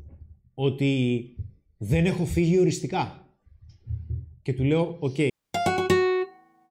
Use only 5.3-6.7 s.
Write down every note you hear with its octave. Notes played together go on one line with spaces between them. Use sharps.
F5
F#4
F#4
F#4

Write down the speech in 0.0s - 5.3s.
ότι δεν έχω φύγει οριστικά. και του λέω, οκ,